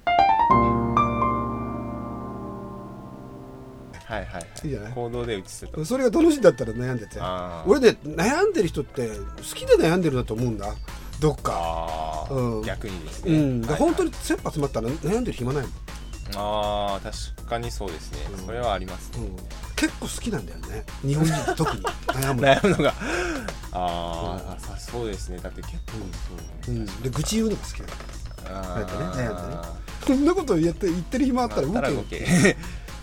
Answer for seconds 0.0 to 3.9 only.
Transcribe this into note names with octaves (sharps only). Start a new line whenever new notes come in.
F5
G5
A5
A#5
C2 A#2 C6
D6
C6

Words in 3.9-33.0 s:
よはいはいはい。いいじゃない？行動で移すと。それが楽しいんだったら悩んでて。俺ね悩んでる人って好きで悩んでるんだと思うんだどっか？ああ、うん。逆にですね、うん、ではい本当に切羽詰まったら悩んでる暇ないもん、ああ確かにそうですね、うん。それはありますうん、結構好きなんだよね。日本人って特に。悩むの、悩むのが。あーあさそうですね。だって結構そう、うん、で愚痴言うのが好きなのあなんかね悩んでねあこんなこと言って言ってる暇あったら動け動け。